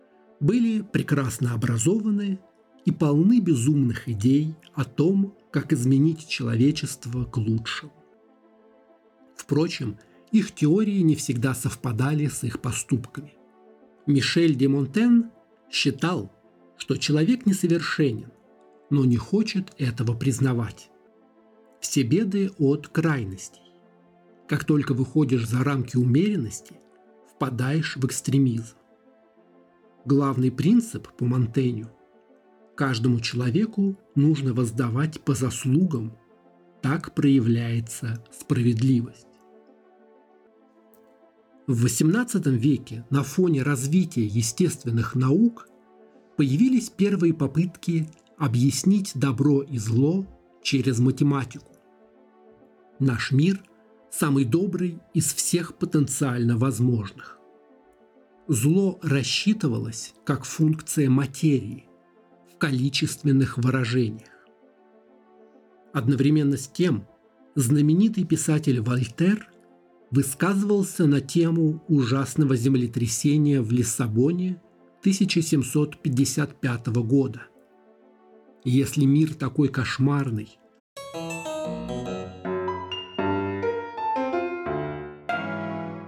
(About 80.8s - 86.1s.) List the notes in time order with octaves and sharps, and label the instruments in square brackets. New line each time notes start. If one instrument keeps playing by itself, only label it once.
[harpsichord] C#5
E3
A5
D#4
A#1
B2
F#2
[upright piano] F#2
B5
F7
G2
A#4
A5
C4
F4
D2
[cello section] G#2 F#3 C#4 [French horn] E3 [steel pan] F5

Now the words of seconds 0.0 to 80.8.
были прекрасно образованы и полны безумных идей о том, как изменить человечество к лучшему. Впрочем, их теории не всегда совпадали с их поступками. Мишель де Монтен считал, что человек несовершенен, но не хочет этого признавать. Все беды от крайностей. Как только выходишь за рамки умеренности, впадаешь в экстремизм. Главный принцип по Монтеню– каждому человеку нужно воздавать по заслугам, так проявляется справедливость. В XVIII веке на фоне развития естественных наук появились первые попытки объяснить добро и зло через математику. Наш мир самый добрый из всех потенциально возможных. Зло рассчитывалось как функция материи в количественных выражениях. Одновременно с тем знаменитый писатель Вольтер высказывался на тему ужасного землетрясения в Лиссабоне 1755 года. Если мир такой кошмарный,